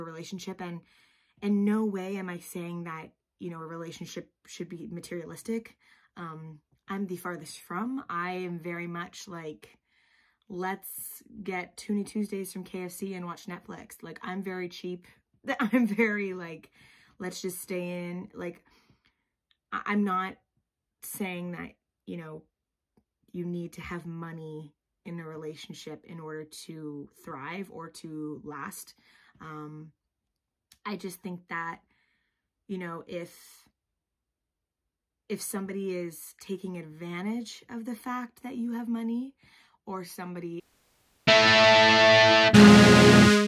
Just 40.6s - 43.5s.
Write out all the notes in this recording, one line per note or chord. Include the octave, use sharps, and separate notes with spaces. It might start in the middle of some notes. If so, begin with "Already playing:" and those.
A3 E4
B1 F2 G#3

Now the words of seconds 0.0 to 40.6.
a relationship. And in no way am I saying that, you know, a relationship should be materialistic. Um, I'm the farthest from. I am very much like, let's get Toonie Tuesdays from KFC and watch Netflix. Like, I'm very cheap. I'm very like, let's just stay in. Like, I'm not saying that, you know, you need to have money in a relationship in order to thrive or to last. Um, I just think that, you know, if if somebody is taking advantage of the fact that you have money or somebody